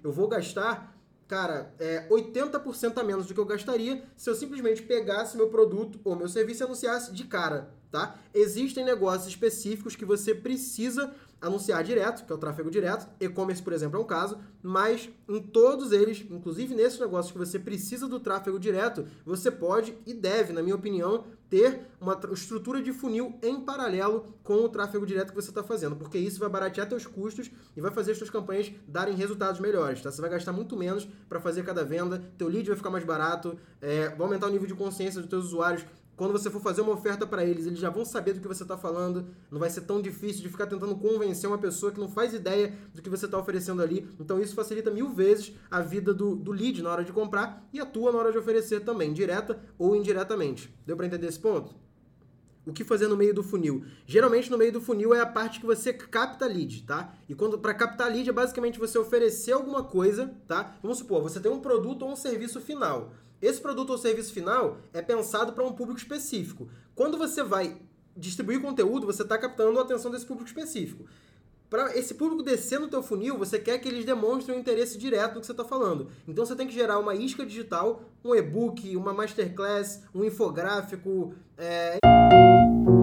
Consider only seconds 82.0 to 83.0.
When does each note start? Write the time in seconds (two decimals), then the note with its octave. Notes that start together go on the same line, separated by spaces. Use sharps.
82.03 A#1 F5
82.31 A#2 F#3 F5
82.59 A#1
82.86 A#2 F#3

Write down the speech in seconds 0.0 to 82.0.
Eu vou gastar cara, é 80% a menos do que eu gastaria se eu simplesmente pegasse meu produto ou meu serviço e anunciasse de cara, tá? Existem negócios específicos que você precisa anunciar direto, que é o tráfego direto. E-commerce, por exemplo, é um caso, mas em todos eles, inclusive nesses negócios que você precisa do tráfego direto, você pode e deve, na minha opinião, ter uma estrutura de funil em paralelo com o tráfego direto que você está fazendo, porque isso vai baratear seus custos e vai fazer as suas campanhas darem resultados melhores, tá? Você vai gastar muito menos para fazer cada venda, teu lead vai ficar mais barato, é, vai aumentar o nível de consciência dos teus usuários, quando você for fazer uma oferta para eles, eles já vão saber do que você está falando. Não vai ser tão difícil de ficar tentando convencer uma pessoa que não faz ideia do que você está oferecendo ali. Então isso facilita mil vezes a vida do, do lead na hora de comprar e a tua na hora de oferecer também, direta ou indiretamente. Deu para entender esse ponto? O que fazer no meio do funil? Geralmente no meio do funil é a parte que você capta lead, tá? E quando para captar lead é basicamente você oferecer alguma coisa, tá? Vamos supor, você tem um produto ou um serviço final. Esse produto ou serviço final é pensado para um público específico. Quando você vai distribuir conteúdo, você está captando a atenção desse público específico para esse público descer no teu funil, você quer que eles demonstrem um interesse direto no que você está falando. Então você tem que gerar uma isca digital, um e-book, uma masterclass, um infográfico, é,